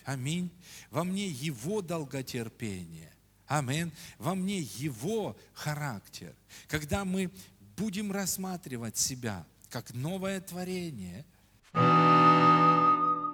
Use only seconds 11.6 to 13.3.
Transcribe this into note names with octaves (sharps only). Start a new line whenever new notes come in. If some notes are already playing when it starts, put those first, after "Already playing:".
B2 E3 D4 D#4 D#6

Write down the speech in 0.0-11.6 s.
Аминь. Во мне Его долготерпение. Амин. Во мне Его характер. Когда мы будем рассматривать себя как новое творение,